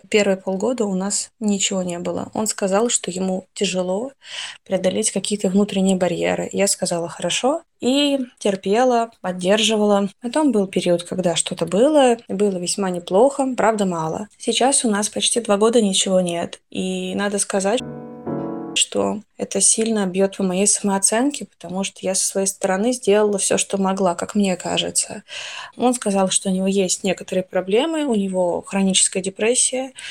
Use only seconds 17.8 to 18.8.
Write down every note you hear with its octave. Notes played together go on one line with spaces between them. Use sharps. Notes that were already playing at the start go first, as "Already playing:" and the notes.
Already playing: D#2 D3 F#3 B3 D#4
D3 F#3 A#3 C#4 E4